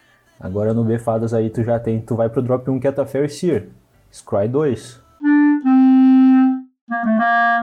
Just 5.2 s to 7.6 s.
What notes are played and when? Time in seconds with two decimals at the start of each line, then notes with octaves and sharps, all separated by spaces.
5.23 D4
5.65 C4
6.91 A#3
7.05 A3
7.19 A#3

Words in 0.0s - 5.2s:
Agora no B-Fadas aí tu já tem, tu vai pro drop 1 que é a Seer, Scry 2,